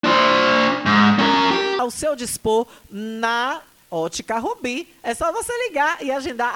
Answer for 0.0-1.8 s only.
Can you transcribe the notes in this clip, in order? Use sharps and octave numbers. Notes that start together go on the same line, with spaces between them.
D4 C5
G#2
C#4 A#4
G4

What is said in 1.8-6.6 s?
ao seu dispor na Ótica Rubi. É só você ligar e agendar